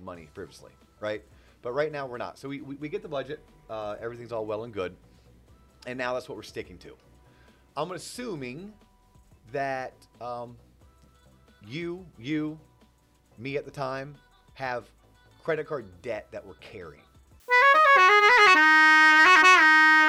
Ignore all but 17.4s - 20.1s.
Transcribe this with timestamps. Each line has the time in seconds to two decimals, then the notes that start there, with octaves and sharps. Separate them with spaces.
17.51 B4
17.62 C#5
17.74 D#5
17.85 C#5
17.97 F#4
18.09 G#4
18.20 G#4
18.29 B4
18.38 G#4
18.46 F#4
18.55 D#4
19.25 F#4
19.36 D#4
19.43 F#4
19.60 D#4